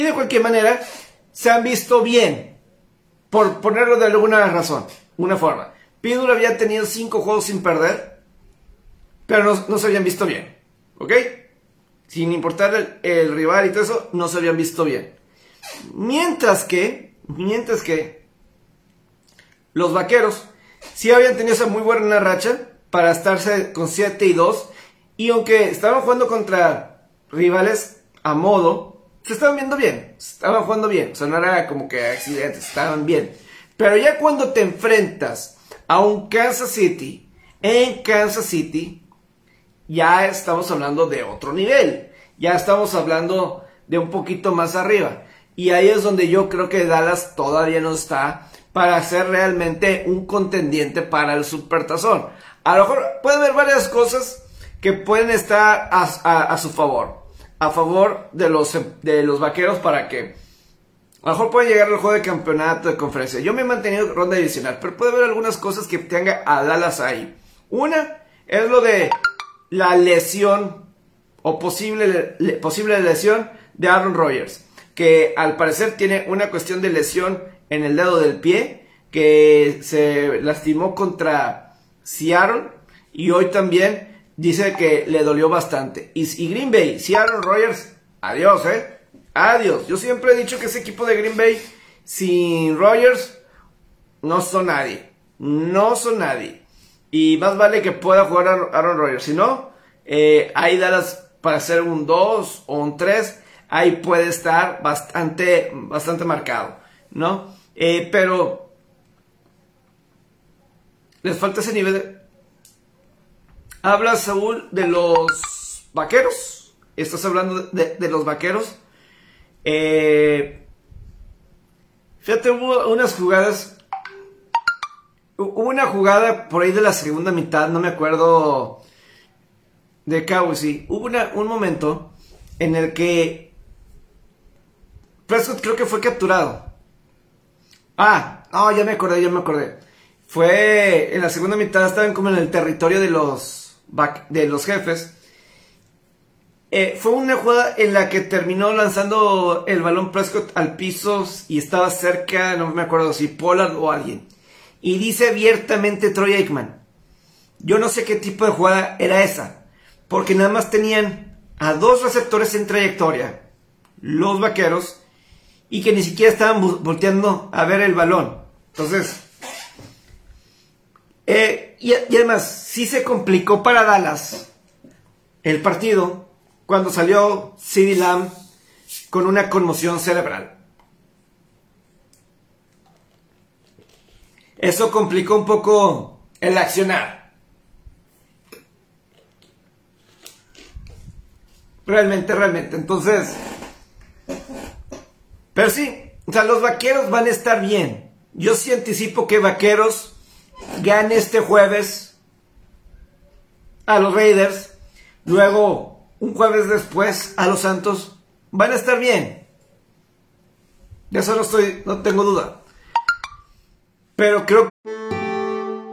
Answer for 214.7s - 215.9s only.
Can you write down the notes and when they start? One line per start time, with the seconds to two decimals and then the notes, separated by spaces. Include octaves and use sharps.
214.87 A3
215.11 G4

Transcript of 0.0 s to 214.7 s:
de cualquier manera, se han visto bien, por ponerlo de alguna razón, una forma. Pittsburgh había tenido cinco juegos sin perder, pero no, se habían visto bien, ¿ok? Sin importar el, rival y todo eso, no se habían visto bien. Mientras que, mientras que los vaqueros sí habían tenido esa muy buena racha para estarse con 7 y 2. Y aunque estaban jugando contra rivales a modo, se estaban viendo bien, estaban jugando bien. O sea, no era como que accidentes, estaban bien. Pero ya cuando te enfrentas a un Kansas City, en Kansas City, ya estamos hablando de otro nivel. Ya estamos hablando de un poquito más arriba. Y ahí es donde yo creo que Dallas todavía no está para ser realmente un contendiente para el supertazón. A lo mejor puede haber varias cosas que pueden estar a, su favor. A favor de los, de los vaqueros para que a lo mejor puede llegar al juego de campeonato de conferencia. Yo me he mantenido ronda divisional, pero puede haber algunas cosas que tenga a Dallas ahí. Una es lo de la lesión o posible, posible lesión de Aaron Rodgers, que al parecer tiene una cuestión de lesión en el dedo del pie, que se lastimó contra Seattle y hoy también dice que le dolió bastante. Y, Green Bay, si Aaron Rodgers, adiós, eh. Adiós. Yo siempre he dicho que ese equipo de Green Bay sin Rodgers no son nadie. No son nadie. Y más vale que pueda jugar Aaron Rodgers. Si no, eh, ahí para hacer un 2 o un 3, ahí puede estar bastante, bastante marcado, ¿no? Eh, pero les falta ese nivel. Habla Saúl de los vaqueros. Estás hablando de, los vaqueros. Eh, fíjate, hubo unas jugadas. Hubo una jugada por ahí de la segunda mitad, no me acuerdo de Cowboys. Hubo un momento en el que Prescott creo que fue capturado. Ah, no, ya me acordé, ya me acordé. Fue en la segunda mitad, estaban como en el territorio de los, de los jefes. Eh, fue una jugada en la que terminó lanzando el balón Prescott al piso y estaba cerca, no me acuerdo si Pollard o alguien. Y dice abiertamente Troy Aikman. Yo no sé qué tipo de jugada era esa porque nada más tenían a dos receptores en trayectoria, los vaqueros, y que ni siquiera estaban volteando a ver el balón. Entonces, eh, y, además, sí se complicó para Dallas el partido cuando salió CD Lamb con una conmoción cerebral. Eso complicó un poco el accionar. Realmente, realmente. Entonces, pero sí, o sea, los vaqueros van a estar bien. Yo sí anticipo que vaqueros gane este jueves a los Raiders. Luego, un jueves después, a los Santos. Van a estar bien. De eso no estoy, no tengo duda. Pero creo